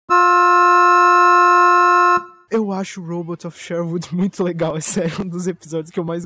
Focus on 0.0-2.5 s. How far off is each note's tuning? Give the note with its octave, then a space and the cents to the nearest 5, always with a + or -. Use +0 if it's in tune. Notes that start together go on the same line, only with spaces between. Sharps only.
F4 +25 E6 +0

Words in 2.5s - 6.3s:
Eu acho Robot of Sherwood muito legal, esse é um dos episódios que eu mais